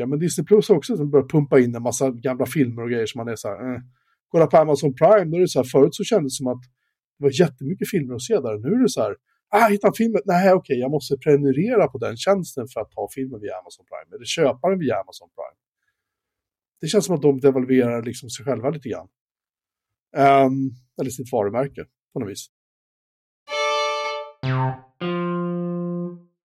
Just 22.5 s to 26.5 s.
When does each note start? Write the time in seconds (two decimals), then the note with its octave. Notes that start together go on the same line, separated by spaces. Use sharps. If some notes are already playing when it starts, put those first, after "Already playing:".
23.49 A4 D5
24.43 C3
25.01 F3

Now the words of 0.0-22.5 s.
jag, men Disney Plus har också börjat pumpa in en massa gamla filmer och grejer som man är så här, eh. Kolla på Amazon Prime, då är det så här, förut så kändes det som att det var jättemycket filmer att se där, nu är det så här, ah, hitta en film, nej okej, jag måste prenumerera på den tjänsten för att ta filmen via Amazon Prime, eller köpa den via Amazon Prime. Det känns som att de devalverar liksom sig själva lite grann. Um, eller sitt varumärke på något vis.